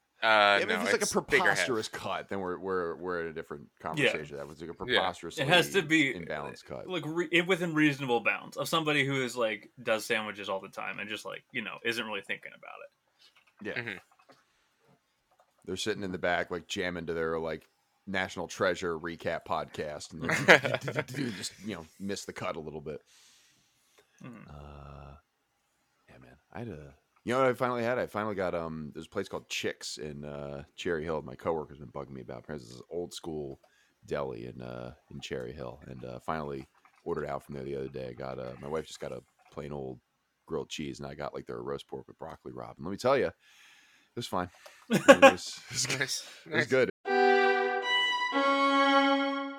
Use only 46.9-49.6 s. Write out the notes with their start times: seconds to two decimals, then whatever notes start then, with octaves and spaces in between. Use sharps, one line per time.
47.07 B3 G4
47.83 B5
48.33 C#4 C#6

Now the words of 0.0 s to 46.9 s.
Uh, Yeah, no, if it's like a preposterous cut, then we're we're we're at a different conversation. That was like a preposterous. It has to be imbalanced cut. like re- within reasonable bounds of somebody who is like does sandwiches all the time and just like you know isn't really thinking about it. Yeah. Mhm. They're sitting in the back, like jamming to their like national treasure recap podcast, and just you know miss the cut a little bit. Mhm. Uh, yeah, man, I had a. You know what I finally had? I finally got um. There's a place called Chicks in uh, Cherry Hill. My coworker's been bugging me about. Apparently, this is old school deli in uh in Cherry Hill, and uh, finally ordered out from there the other day. I got uh, my wife just got a plain old grilled cheese, and I got like their roast pork with broccoli rabe. And let me tell you, was fine. It was, it was. Nice. It was good.